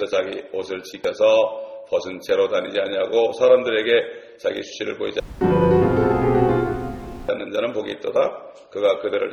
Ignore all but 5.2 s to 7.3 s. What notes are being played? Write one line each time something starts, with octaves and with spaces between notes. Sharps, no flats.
G2 D3 F3 F#4
B4
B4
F#4
B2 G#3 C4 F4
A4
G#4
B2 G#3 C4 G4
F#4
F4